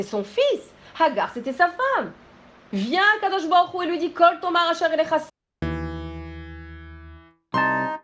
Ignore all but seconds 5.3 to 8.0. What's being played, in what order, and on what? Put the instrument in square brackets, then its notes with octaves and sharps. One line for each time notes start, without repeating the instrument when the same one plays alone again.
[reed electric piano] D#2 [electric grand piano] E3
[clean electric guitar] C2 A5 [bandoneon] D#4 [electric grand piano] C6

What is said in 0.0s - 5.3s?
son fils. Hagar, c'était sa femme. Vient Kadosh Baruch et lui dit Kol tomar